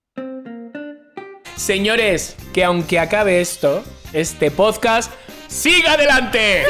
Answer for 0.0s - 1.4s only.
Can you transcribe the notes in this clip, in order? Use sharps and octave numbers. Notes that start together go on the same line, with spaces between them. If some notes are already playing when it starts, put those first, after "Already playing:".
C4
A#3
D4
G4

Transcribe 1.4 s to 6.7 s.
Señores, que aunque acabe esto, este podcast siga adelante.